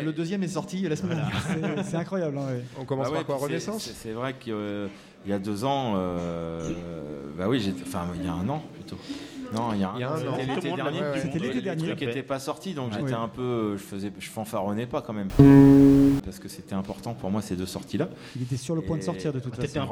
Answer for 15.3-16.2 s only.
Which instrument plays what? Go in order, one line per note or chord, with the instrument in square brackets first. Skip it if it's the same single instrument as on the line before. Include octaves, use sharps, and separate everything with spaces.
[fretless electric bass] C#3